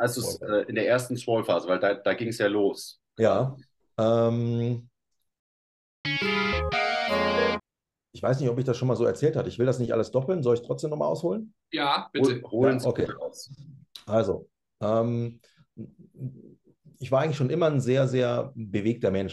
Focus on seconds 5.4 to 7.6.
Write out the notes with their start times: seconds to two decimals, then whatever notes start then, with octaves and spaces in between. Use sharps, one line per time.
6.05 D3 C#4
6.22 G3 E4 F4 G#4 B5 F6
6.52 D#2 C5
6.73 A#3 D#5 F5 F#5
7.09 F2 G#3 C#5
7.37 A#4 B4 G#5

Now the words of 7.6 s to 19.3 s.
ich weiß nicht, ob ich das schon mal so erzählt hatte. Ich will das nicht alles doppeln. Soll ich trotzdem nochmal ausholen? Ja, bitte. Holen ja, okay. aus. Also, ähm, ich war eigentlich schon immer ein sehr, sehr bewegter Mensch.